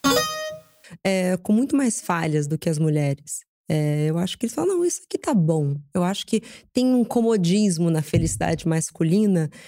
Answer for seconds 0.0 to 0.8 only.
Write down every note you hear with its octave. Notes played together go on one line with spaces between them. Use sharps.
C#4
B4
D#5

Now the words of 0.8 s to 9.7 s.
é, com muito mais falhas do que as mulheres. É, eu acho que eles falam, não, isso aqui tá bom. Eu acho que tem um comodismo na felicidade masculina